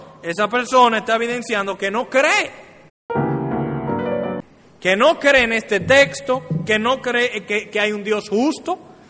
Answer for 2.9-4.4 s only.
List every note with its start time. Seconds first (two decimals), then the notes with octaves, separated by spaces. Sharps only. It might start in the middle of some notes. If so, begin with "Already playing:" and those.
3.10 A#4
3.15 D2 C#3 E3 A#3 G4
3.51 D2 C#3 E3 A#3
3.87 G2 F#3 A#3 A#4
3.99 B4
4.06 D5
4.11 C#5
4.23 F#3 D5